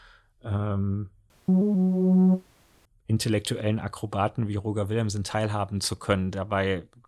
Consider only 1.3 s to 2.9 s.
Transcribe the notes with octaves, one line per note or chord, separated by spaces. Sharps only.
F#3
G#3
F#3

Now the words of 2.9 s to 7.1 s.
intellektuellen Akrobaten wie Roger Willemsen teilhaben zu können, dabei